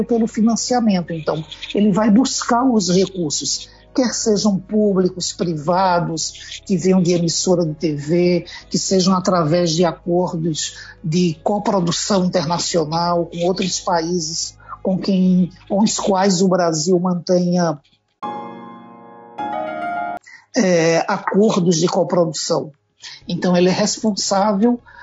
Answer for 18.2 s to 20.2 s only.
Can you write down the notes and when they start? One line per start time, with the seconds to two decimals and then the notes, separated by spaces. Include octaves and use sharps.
18.22 C2 A#2 F#3 G#5 C6
19.38 A#1 G#2 F3 F5 G#5
19.52 D#5 F#5
19.67 F5
19.82 F5
19.96 F5 G#5